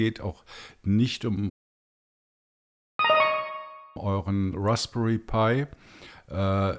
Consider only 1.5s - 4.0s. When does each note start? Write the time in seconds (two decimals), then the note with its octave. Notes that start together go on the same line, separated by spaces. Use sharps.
2.99 D#6
3.04 A#5
3.10 D#5
3.15 D#6
3.20 C#6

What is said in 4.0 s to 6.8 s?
euren Raspberry Pi. Äh,